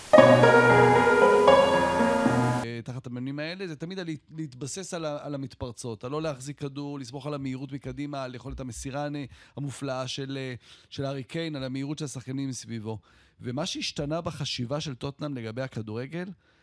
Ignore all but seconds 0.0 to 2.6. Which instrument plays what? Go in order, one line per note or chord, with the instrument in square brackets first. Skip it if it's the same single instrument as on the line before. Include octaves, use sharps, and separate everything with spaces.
[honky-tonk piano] D#5
B2 C#5
B3 A#4
F2 G#4
B3 A#4
G#3 B4
F2 C#5
F2
A#3
B2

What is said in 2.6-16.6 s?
תחת המאמנים האלה, זה תמיד להתבסס על, על המתפרצות, על לא להחזיק כדור, לסמוך על המהירות מקדימה, על יכולת המסירה המופלאה של, אה, של הארי קיין, על המהירות של השחקנים מסביבו. ומה שהשתנה בחשיבה של טוטנאם לגבי הכדורגל,